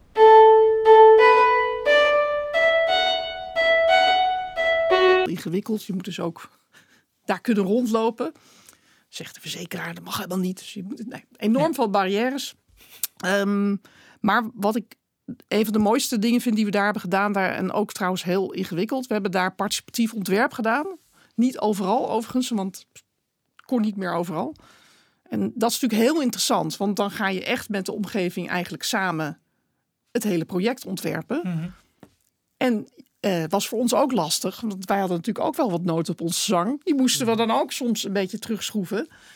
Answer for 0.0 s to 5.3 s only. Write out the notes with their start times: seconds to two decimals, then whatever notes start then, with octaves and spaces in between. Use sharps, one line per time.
0.17 A4
0.85 A4
1.19 B4
1.87 D5
2.54 E5
2.88 F#5
3.56 E5
3.89 F#5
4.57 E5
4.90 F#4